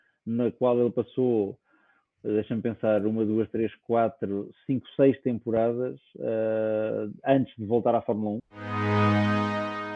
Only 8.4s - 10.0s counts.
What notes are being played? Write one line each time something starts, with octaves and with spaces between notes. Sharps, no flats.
G#2 G#3 B3 D#4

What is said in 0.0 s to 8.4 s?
na qual ele passou, deixa-me pensar, uma, duas, três, quatro, cinco, seis temporadas uh, antes de voltar à Fórmula